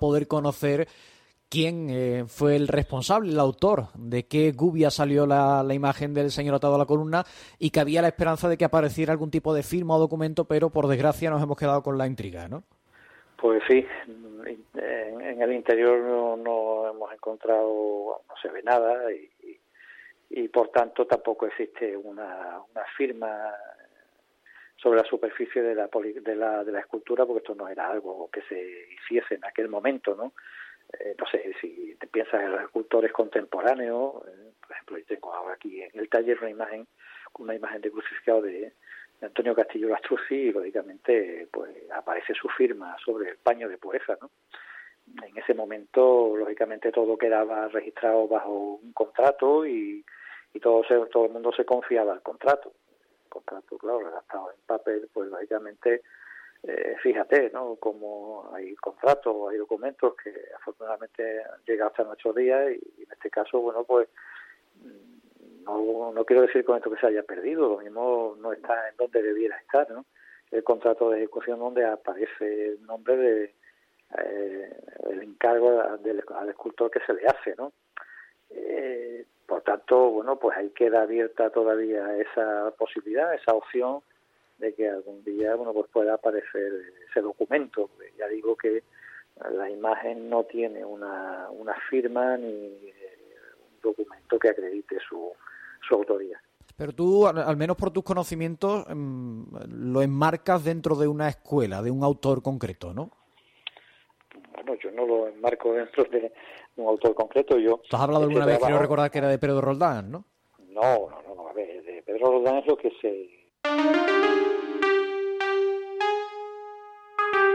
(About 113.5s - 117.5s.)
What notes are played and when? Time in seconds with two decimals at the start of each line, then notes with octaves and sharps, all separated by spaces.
113.65 D4
113.78 D#4
113.94 F4
114.08 G4
114.23 G#4
114.82 G4
115.40 G4
116.01 G#4
117.19 G#4
117.33 G4